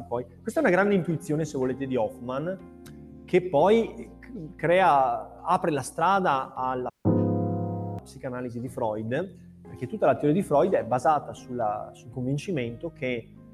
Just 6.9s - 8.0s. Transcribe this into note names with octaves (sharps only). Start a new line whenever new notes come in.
G#2 F3 B3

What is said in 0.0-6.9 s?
poi. Questa è una grande intuizione, se volete, di Hoffman, che poi crea, apre la strada alla